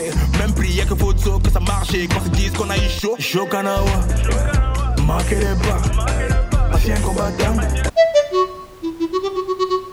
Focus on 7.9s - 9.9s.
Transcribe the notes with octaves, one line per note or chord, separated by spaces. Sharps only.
E5
D5
F#4
E4
E4
F#4
G4
F#4
F#4
F#4
F#4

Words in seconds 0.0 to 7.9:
Même prière que photo, que ça marche et qu'on se dise qu'on a eu chaud. Chaud Kanawa, marquez les bas. Ancien combattant,